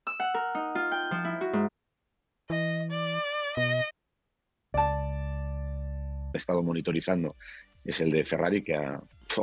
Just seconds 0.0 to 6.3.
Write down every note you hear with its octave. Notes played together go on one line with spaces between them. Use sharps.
E6
F#5
A#4
D#4
F4
G5
F3
E4
F#4
G#2
E3 D#5
D5
B2 D#5
C#2 D5 A5